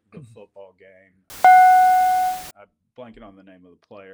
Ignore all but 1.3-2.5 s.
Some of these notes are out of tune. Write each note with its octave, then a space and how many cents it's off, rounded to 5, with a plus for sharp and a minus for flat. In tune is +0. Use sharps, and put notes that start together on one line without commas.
F#5 +0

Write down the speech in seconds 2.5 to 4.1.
I'm blanking on the name of the player.